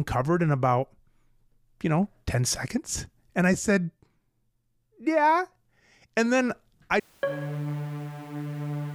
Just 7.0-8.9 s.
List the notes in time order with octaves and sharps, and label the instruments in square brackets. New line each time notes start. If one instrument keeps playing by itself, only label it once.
[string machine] D3 [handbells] C#5